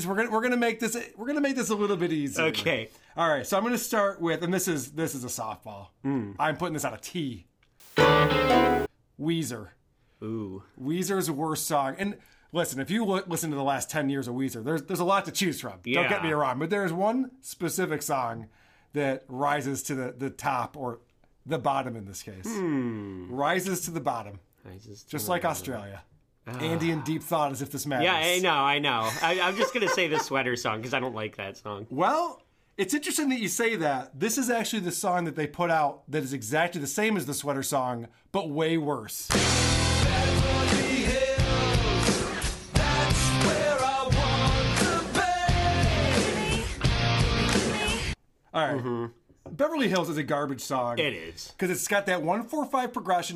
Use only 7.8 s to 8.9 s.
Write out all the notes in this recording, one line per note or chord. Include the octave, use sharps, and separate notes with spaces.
D2 D#3 A4 B4 C#5 D5 F#6
C4 G#4
B3 E4 F#4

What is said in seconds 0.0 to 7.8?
We're gonna we're gonna make this we're gonna make this a little bit easier. Okay. All right. So I'm gonna start with, and this is this is a softball. Hmm. I'm putting this on a T.